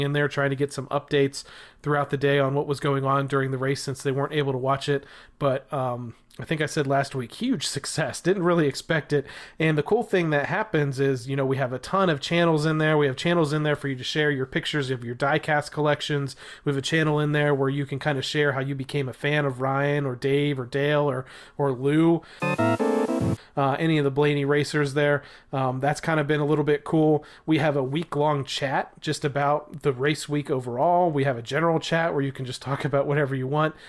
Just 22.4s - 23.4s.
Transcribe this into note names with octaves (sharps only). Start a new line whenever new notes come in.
D3 F#3 C5 A5 D#6
A2 B3 E4 E5 F5 A#5
A3 A#3 C4 D4 G#4 A4
A#3 C4 E4
F#2 A2 C3 E3